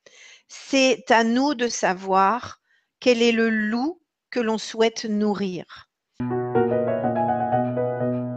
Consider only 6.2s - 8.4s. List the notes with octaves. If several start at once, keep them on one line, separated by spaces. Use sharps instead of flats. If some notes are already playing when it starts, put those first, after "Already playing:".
Already playing: B2
F#4
A#2 F#4 A#4
B4 D#5
C#5 E5
A#2 D#5 F#5
E5 G#5
D#5 F#5
D#5 F#5
B2 D#5 F#5
B4 D#5
B2 B4 D#5